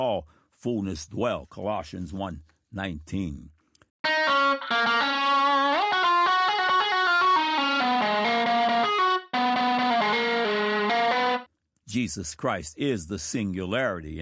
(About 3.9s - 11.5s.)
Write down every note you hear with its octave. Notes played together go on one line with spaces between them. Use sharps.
D#4
C#4
A#3
A#3
C#4
G#4
F#4
F4
F#4
G#4
F#4
F#4
G#4
F#4
F4
F#4
D#4
C#4
B3
G#3
A#3
A#3
A#3
G#4
F#4
B3
B3
B3
A#3
G#3
A#3
G#3
A#3
B3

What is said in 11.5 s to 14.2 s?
Jesus Christ is the singularity.